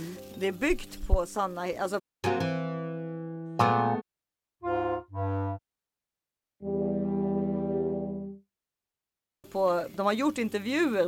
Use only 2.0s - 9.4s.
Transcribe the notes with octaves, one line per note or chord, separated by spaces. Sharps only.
C3 F#3 A#3 G#5
E3
A#2 G#3 A3 B3
D2 G#2 F4
G2
E2 G3